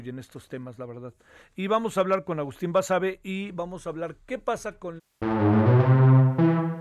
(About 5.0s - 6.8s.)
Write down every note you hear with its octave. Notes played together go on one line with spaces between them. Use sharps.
A2
G#2
A2
B2
C3
E3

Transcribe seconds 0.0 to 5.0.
y en estos temas, la verdad. Y vamos a hablar con Agustín Basabe y vamos a hablar qué pasa con